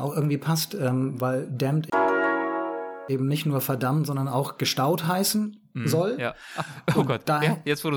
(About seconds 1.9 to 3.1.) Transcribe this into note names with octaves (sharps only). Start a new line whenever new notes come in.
F#3 C#4 E4 A#4
A#4
C#5